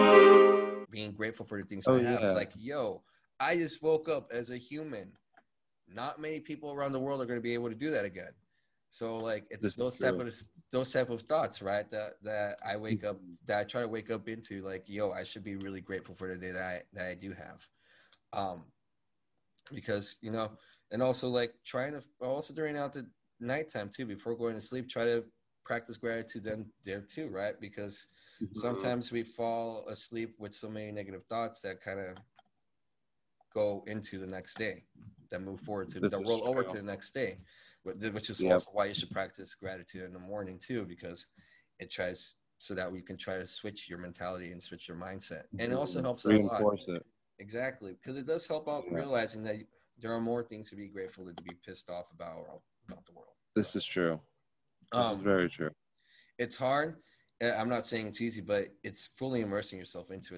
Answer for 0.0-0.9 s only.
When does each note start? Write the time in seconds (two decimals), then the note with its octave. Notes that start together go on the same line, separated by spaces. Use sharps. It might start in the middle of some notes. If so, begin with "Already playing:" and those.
Already playing: G#3 C4 D#4
0.11 G4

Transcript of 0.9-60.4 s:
Being grateful for the things Oh, I have. yeah. Like, yo, I just woke up as a human. Not many people around the world are going to be able to do that again. So like it's This those type of those type of thoughts, right? That that I wake up Mhm. that I try to wake up into like, yo, I should be really grateful for the day that I that I do have. Um because you know, and also like trying to also during out the nighttime too, before going to sleep, try to practice gratitude then there too, right? Because sometimes we fall asleep with so many negative thoughts that kind of go into the next day that move forward to that roll over to the next day which is Yep. also why you should practice gratitude in the morning too because it tries so that we can try to switch your mentality and switch your mindset and it also helps out a lot it. exactly because it does help out Yeah. realizing that there are more things to be grateful than to be pissed off about about the world This is true. This Um, is very true. it's hard. Uh, I'm not saying it's easy, but it's fully immersing yourself into it.